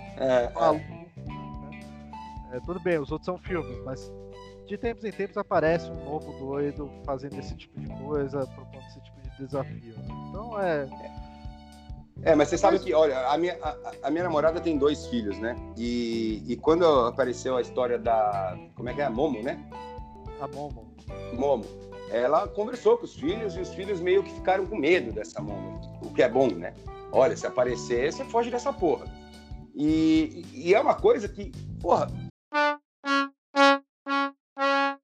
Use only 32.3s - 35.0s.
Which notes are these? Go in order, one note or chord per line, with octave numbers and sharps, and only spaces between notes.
D4
C#4
C#4
C#4
C#4